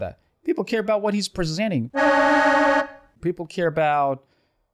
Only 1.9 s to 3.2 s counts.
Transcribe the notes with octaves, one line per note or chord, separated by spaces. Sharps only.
C#4 D4 C#5 D#5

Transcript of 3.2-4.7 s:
People care about